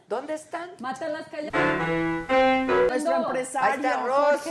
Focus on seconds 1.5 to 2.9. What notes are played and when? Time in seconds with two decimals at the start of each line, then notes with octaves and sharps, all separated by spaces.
1.54 D3 F3 F#3 E4
1.79 E3
2.29 C4
2.68 F#2 B4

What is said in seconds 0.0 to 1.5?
¿Dónde están? Mátalas Callando.